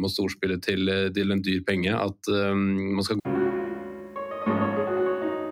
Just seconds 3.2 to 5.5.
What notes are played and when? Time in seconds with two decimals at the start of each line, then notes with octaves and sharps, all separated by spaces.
3.25 C#2 C#3 F#3 C#4 F4
3.35 F#4
3.45 F#4
3.56 F4
4.16 C#5
4.31 D#5
4.42 D#5
4.46 G#1 G#2 F3 G#3 C#4 C#5
4.61 C#5
4.76 G#4
4.87 F#4
4.97 F#4
5.06 C#5
5.22 D#4